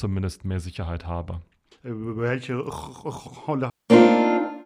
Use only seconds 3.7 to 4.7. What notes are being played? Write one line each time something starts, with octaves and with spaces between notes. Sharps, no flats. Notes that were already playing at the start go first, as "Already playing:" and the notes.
A#3 C4 D4 D#4 F4